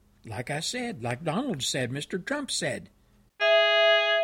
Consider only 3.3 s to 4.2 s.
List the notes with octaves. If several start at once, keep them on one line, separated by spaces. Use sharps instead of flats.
G#4 E5